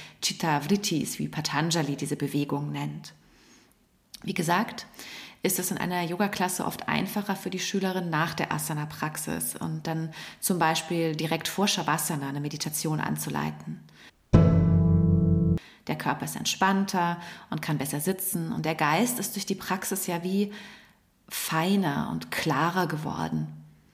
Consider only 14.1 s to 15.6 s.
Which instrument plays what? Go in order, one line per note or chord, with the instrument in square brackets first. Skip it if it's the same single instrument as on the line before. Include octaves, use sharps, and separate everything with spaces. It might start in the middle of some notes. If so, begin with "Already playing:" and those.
[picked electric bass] F1 F#2 E3 A3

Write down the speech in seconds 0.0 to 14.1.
Chitta Vrittis, wie Patanjali diese Bewegung nennt. Wie gesagt, ist es in einer Yoga-Klasse oft einfacher für die Schülerin nach der Asana-Praxis und dann zum Beispiel direkt vor Shavasana eine Meditation anzuleiten.